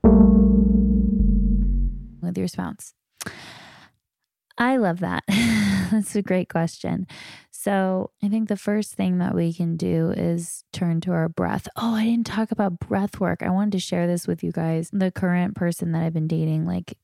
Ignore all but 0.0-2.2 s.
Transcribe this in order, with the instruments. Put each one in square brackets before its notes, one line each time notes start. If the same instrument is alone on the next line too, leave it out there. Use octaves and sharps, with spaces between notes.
[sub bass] A#1 [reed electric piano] G3 A3 A#3
[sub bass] F#1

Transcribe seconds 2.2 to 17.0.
with your spouse? I love that. That's a great question. So I think the first thing that we can do is turn to our breath. Oh, I didn't talk about breath work. I wanted to share this with you guys. The current person that I've been dating, like,